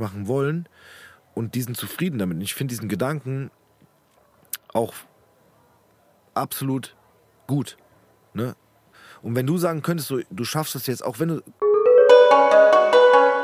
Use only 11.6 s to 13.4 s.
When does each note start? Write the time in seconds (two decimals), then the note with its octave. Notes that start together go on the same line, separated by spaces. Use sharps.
11.62 G#4
11.74 A4
11.86 B4
11.98 C#5
12.09 B4 D5
12.31 C#4
12.51 G#3
12.73 F#4
12.93 B4
13.13 C#4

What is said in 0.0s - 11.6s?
machen wollen und die sind zufrieden damit. Ich finde diesen Gedanken auch absolut gut. Ne? Und wenn du sagen könntest, so, du schaffst es jetzt, auch wenn du,